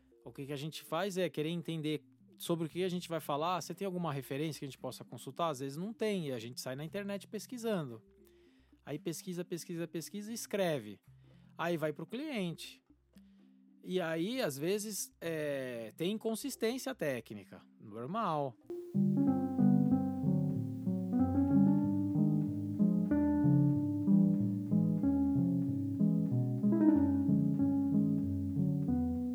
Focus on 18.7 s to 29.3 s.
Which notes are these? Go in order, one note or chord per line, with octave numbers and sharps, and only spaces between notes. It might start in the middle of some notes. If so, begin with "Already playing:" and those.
Already playing: F4
D3 G3
C#4
G2 C4
D3 G3 B3
G2 C4
D3 F#3
A2
F#3
B3
F#2 C4
C#4
D3 G3 C#4
D4
G#2
D#3 G#3
G#2
F3 G#3
E2 D4
C#3 F3
G#2
E3 G3
A2
E3 G#3
E2 C#4
C3 F3
G#2
E3 G#3
B2
G#3
E4
D#4
D4
F#2 C#4
D3 F3 G#3
G2 C#4
D#3 G#3
F#2
D3 F#3
E2 B3